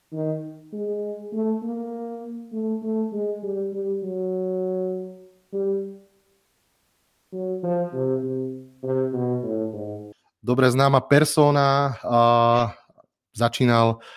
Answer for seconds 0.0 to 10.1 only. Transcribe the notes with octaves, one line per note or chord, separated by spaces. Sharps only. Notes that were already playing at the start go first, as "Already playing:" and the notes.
D#3
G#3
A3
A#3
A3
A3
G#3
G3
G3
F#3
G3
F#3
F3
C3
C3
C3
B2
A2
G#2